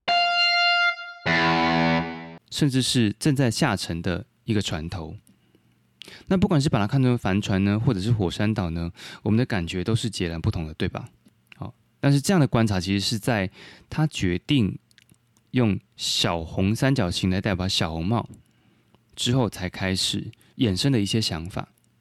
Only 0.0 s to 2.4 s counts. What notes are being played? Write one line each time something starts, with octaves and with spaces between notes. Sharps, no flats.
F5
E2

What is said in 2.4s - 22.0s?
甚至是正在下沉的一个船头。那不管是把它看成帆船呢，或者是火山岛呢，我们的感觉都是截然不同的，对吧？好，但是这样的观察其实是在他决定用小红三角形来代表小红帽之后，才开始衍生的一些想法。